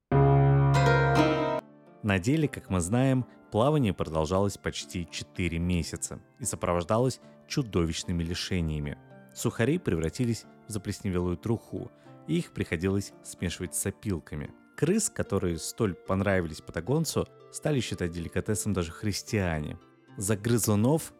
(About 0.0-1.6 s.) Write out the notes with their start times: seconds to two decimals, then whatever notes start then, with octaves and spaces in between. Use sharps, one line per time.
0.12 C#2 C#3
0.74 F4 B4 C5
0.86 A#4
1.15 C4 D#4 E4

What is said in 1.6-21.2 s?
На деле, как мы знаем, Плавание продолжалось почти 4 месяца и сопровождалось чудовищными лишениями. Сухари превратились в заплесневелую труху, и их приходилось смешивать с опилками. Крыс, которые столь понравились патагонцу, стали считать деликатесом даже христиане. За грызунов